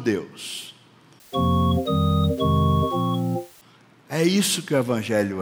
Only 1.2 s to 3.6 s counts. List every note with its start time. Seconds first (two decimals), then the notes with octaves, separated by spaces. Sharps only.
1.34 F2 C3 F3 A#3 C#6
1.87 F2 D#3 G3 D#6
2.39 F2 C3 D#3 G#3 C#6
2.92 A#2 F3 C4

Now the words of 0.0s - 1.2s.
Deus.